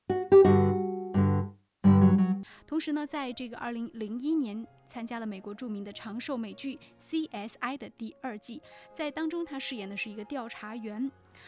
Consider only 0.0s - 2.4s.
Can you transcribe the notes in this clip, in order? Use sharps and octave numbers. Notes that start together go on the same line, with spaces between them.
F#4
G4
G2 D3 F#4
G2 D3
G2 D3 G3
F#3
F#3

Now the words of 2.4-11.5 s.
同时呢，在这个二零零一年参加了美国著名的长寿美剧《CSI》的第二季，在当中他饰演的是一个调查员。